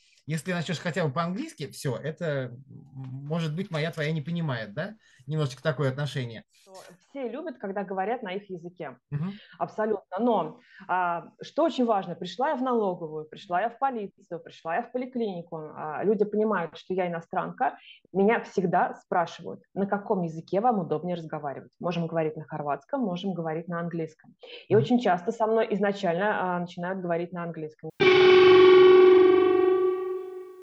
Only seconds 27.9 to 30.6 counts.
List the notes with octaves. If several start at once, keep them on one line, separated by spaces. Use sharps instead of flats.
F#4 G4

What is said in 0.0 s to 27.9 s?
Если начнешь хотя бы по-английски, все, это, может быть, моя твоя не понимает, да? Немножечко такое отношение. Все любят, когда говорят на их языке. Угу. Абсолютно. Но а, что очень важно, пришла я в налоговую, пришла я в полицию, пришла я в поликлинику, а, люди понимают, что я иностранка, меня всегда спрашивают, на каком языке вам удобнее разговаривать. Можем говорить на хорватском, можем говорить на английском. И угу. очень часто со мной изначально а, начинают говорить на английском.